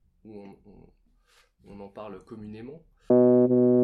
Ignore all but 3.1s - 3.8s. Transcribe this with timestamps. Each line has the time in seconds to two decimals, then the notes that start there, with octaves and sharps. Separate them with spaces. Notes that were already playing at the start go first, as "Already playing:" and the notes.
Already playing: B2
3.49 B2